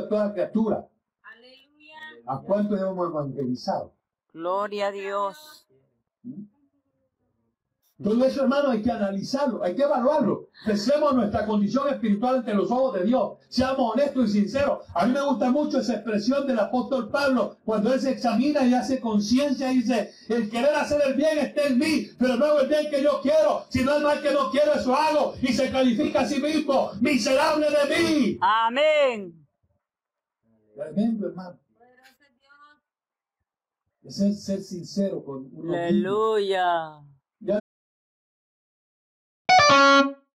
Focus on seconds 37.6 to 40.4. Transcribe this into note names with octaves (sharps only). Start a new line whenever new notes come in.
F#5
D5
C#4